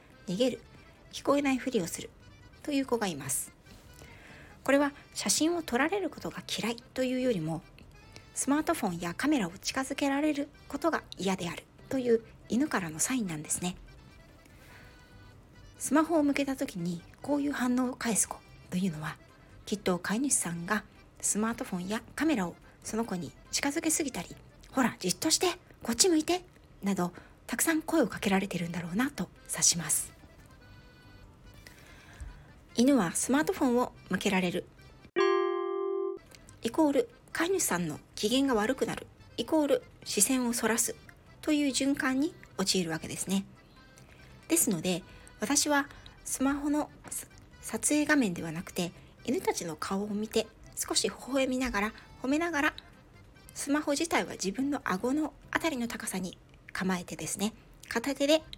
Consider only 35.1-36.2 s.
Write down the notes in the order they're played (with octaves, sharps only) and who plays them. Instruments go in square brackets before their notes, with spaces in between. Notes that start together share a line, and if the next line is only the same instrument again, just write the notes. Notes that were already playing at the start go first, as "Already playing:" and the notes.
[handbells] F4 G4 C6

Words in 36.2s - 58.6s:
イコール飼い主さんの機嫌が悪くなる。イコール視線をそらす。という循環に陥るわけですね。ですので私はスマホの撮影画面ではなくて犬たちの顔を見て少し微笑みながら褒めながらスマホ自体は自分の顎のあたりの高さに構えてですね片手で